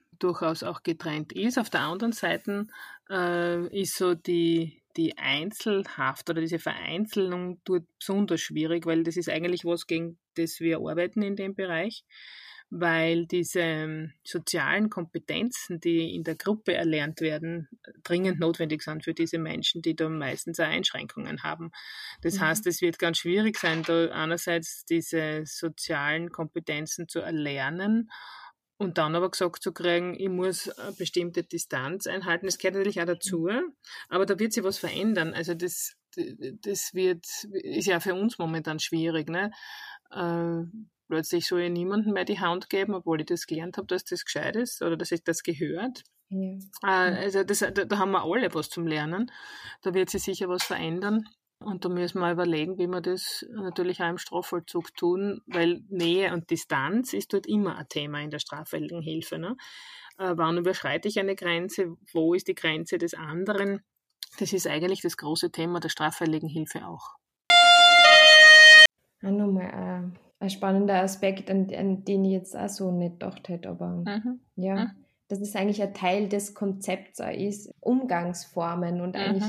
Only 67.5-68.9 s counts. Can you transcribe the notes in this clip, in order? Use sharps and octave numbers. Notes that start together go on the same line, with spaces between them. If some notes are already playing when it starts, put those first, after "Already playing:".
Already playing: F5
D#5